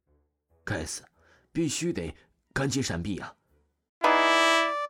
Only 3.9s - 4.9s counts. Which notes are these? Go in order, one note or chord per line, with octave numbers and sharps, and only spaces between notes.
B3 D#4 E4 G#4 D5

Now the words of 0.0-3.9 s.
该死，必须得赶紧闪避呀！